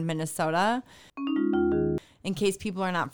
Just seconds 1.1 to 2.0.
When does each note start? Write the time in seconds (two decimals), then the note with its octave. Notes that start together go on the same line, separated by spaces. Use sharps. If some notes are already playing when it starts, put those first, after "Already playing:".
1.17 C#4
1.27 D#4
1.36 G#3 F4
1.53 D#2 F4
1.72 D#3 G#4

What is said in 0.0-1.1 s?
Minnesota,